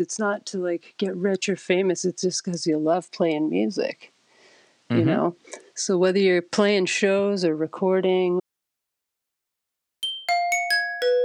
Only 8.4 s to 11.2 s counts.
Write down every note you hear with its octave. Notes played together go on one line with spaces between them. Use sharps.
G7
F5
C#7
G#6
B4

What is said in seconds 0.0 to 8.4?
It's not to like get rich or famous it's just because you love playing music you know? So whether you're playing shows or recording